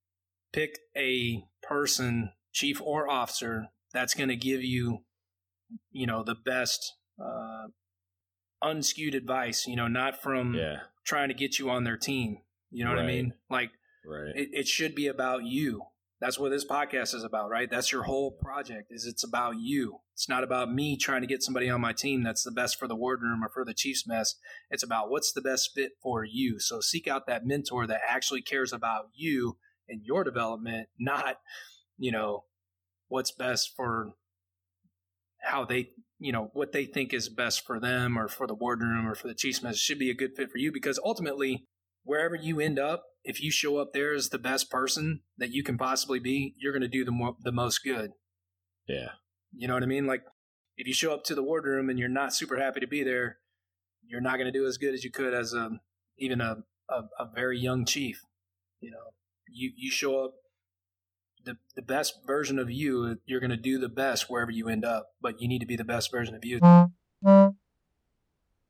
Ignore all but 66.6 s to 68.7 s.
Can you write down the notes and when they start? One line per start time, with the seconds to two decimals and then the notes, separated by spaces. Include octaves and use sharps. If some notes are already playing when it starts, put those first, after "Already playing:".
66.61 F3
67.25 G3